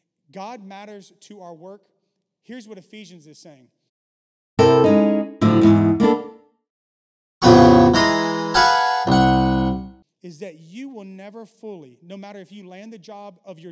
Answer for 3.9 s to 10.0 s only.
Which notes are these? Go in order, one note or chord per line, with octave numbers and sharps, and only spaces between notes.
C3 E4 A4 A#4 G5
G#3 C#4 D#4
A2 D3 F3 F#3
E2 G#2
A#3 B3 D4 A4
A1 F2 C#3 B3 G#4 C#6
E3 G#3 A#5 C6 D#6
G#4 B4 F5 F#5 G#5 A5
C2 F#5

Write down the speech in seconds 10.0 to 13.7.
is that you will never fully, no matter if you land the job of your